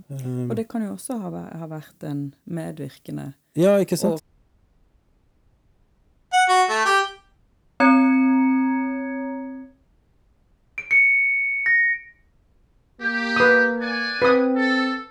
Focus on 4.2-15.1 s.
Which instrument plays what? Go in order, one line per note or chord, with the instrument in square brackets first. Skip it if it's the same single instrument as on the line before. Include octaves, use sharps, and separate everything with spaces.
[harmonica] F#5
F#4
A3
G4
[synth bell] C4 C#5 A#5 G#6 C#7
[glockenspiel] D7
C#7
A#6
[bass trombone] A#3 [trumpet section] G4
[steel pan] B4 D#6
[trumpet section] D5 F#5 G#5
[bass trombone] C4 [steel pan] B4 D#6
[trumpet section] A4